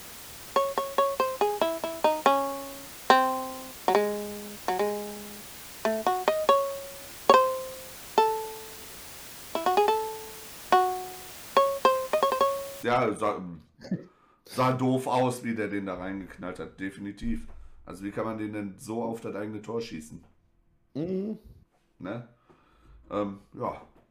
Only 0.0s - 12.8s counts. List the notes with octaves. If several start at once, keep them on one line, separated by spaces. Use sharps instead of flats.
C#5
C#5
C#5
C5
G#4
E4
E4
D#4
C#4
C4
F#3
G#3
F#3
G#3
A3
F#4
D#5
C#5
C#5
C5
A4
E4
F#4
G#4
A4
F#4
C#5
C5
D#5
C#5
C5
C#5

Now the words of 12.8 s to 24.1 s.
Ja, sah, sah doof aus, wie der den da reingeknallt hat, definitiv. Also wie kann man den denn so auf das eigene Tor schießen? Mhm. Ne? Ähm, ja,